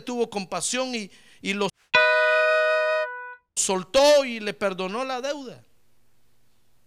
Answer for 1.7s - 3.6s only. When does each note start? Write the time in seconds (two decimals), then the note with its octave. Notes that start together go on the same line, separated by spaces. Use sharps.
1.95 B4 D#5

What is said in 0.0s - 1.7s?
tuvo compasión y, y lo